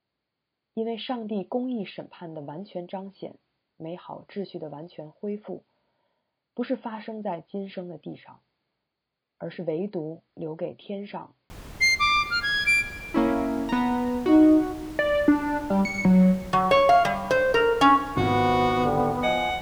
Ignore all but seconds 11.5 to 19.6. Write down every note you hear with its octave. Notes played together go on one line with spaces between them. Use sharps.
C7
D6
F6
G#6
D7
A#3 C#4 E4
B3 A#5
D#4 F#4
D5
D4
G3
C#7
F#3
F#3
C#5
F5
G3
C5
A#4
C#4
G#1 F3 B3 F#4
D3 G3
F3 D#5 F#5 G#5